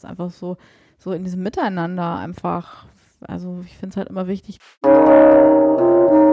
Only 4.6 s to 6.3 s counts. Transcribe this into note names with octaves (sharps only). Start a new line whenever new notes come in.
C#3 D#4
D#3
C#3
C3
C3 F4
D#4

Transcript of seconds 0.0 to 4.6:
einfach so, so in diesem Miteinander einfach. Also ich finde es halt immer wichtig,